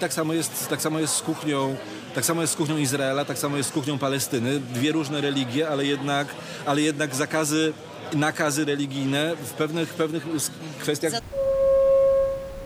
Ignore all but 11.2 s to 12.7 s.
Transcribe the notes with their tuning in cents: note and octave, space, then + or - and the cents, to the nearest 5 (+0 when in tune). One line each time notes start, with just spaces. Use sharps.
C#5 -40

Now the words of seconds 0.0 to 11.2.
tak samo jest, tak samo jest z kuchnią, tak samo jest z kuchnią Izraela, tak samo jest z kuchnią Palestyny. Dwie różne religie, ale jednak, ale jednak zakazy, nakazy religijne w pewnych, pewnych kwestiach